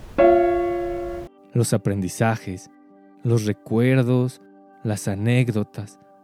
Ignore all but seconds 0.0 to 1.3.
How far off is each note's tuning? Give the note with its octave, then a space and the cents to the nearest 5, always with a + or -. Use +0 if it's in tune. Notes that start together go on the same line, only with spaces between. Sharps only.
F4 +0 C#5 +0 E5 +35